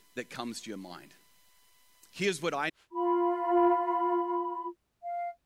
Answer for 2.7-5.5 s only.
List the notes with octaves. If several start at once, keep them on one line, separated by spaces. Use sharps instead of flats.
F4 B5
F5